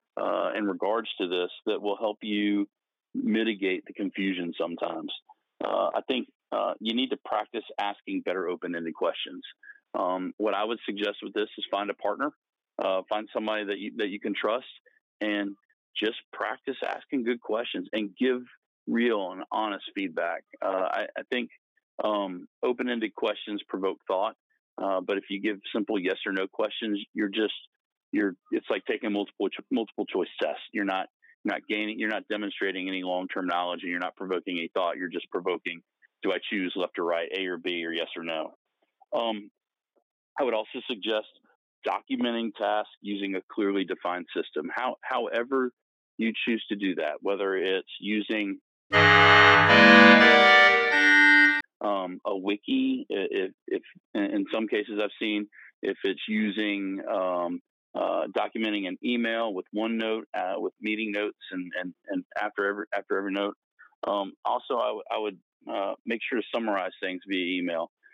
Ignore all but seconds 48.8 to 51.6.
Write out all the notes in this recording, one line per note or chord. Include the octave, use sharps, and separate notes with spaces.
G2 E3 G#4 D#5
G#3 A#3 E4 B4 D5 D#5
G4 A#4 D5 F#5 D6 A6
D4 G6 A#6